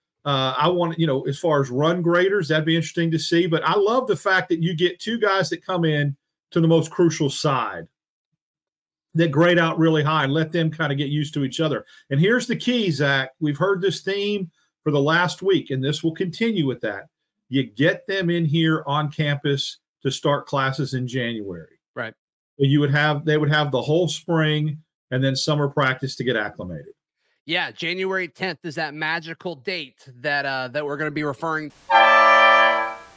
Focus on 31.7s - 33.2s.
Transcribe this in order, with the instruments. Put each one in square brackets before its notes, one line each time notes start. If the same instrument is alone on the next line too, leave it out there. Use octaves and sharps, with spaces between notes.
[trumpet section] A#3 E4 C#5 D5 G5 A5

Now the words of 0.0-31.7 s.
Uh, I want, you know, as far as run graders, that'd be interesting to see. But I love the fact that you get two guys that come in to the most crucial side that grade out really high and let them kind of get used to each other. And here's the key, Zac. We've heard this theme for the last week, and this will continue with that you get them in here on campus to start classes in January. Right. So you would have they would have the whole spring and then summer practice to get acclimated. Yeah, January 10th is that magical date that uh that we're going to be referring